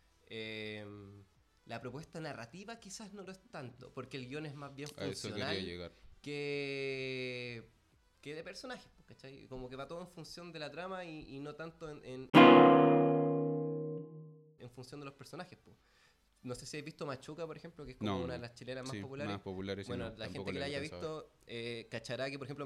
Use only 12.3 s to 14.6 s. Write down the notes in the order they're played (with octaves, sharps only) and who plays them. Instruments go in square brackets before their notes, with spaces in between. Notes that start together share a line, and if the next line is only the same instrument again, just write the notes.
[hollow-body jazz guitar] D#3 B3 C#4 F4